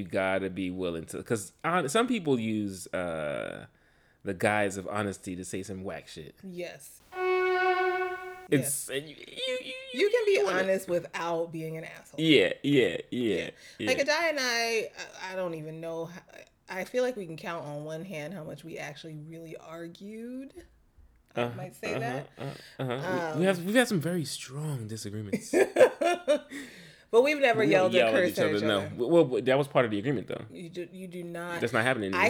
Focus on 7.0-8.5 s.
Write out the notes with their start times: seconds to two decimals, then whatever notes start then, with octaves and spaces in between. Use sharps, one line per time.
7.15 F#4